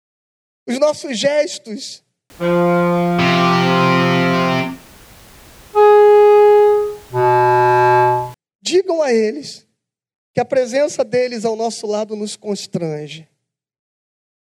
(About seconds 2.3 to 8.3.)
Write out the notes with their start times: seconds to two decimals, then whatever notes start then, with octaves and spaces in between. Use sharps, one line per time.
2.41 F3
3.19 C3
5.76 G#4
7.13 B2